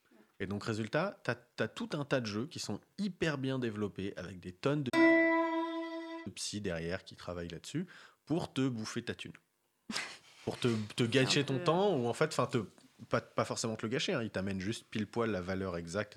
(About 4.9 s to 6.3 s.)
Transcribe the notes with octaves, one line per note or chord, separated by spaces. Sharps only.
E4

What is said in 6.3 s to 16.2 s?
psy derrière qui travaillent là-dessus, pour te bouffer ta thune. Pour te, te gâcher ton peu- temps, ou en fait, enfin, te, pas, pas forcément te le gâcher, hein, ils t'amènent juste pile poil la valeur exacte,